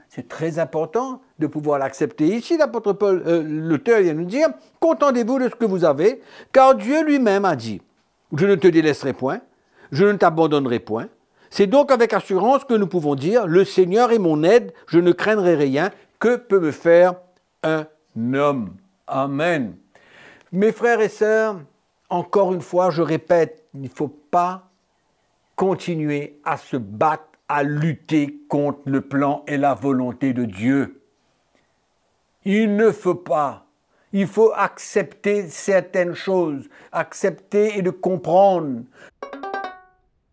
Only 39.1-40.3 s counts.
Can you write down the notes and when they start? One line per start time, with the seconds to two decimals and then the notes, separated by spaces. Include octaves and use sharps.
39.22 C#5
39.33 C#4
39.43 G4
39.54 G4
39.64 F#4